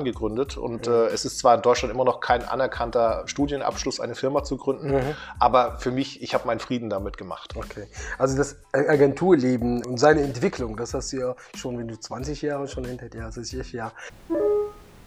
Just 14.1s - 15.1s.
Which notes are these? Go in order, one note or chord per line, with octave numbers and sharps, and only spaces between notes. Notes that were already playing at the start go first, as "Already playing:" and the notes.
E4
D5
G#4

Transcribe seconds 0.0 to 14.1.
gegründet und mhm. äh, es ist zwar in Deutschland immer noch kein anerkannter Studienabschluss, eine Firma zu gründen, mhm. aber für mich, ich habe meinen Frieden damit gemacht. Okay. Also das Agenturleben und seine Entwicklung, das hast du ja schon, wenn du 20 Jahre schon hinter dir hast, ist ich ja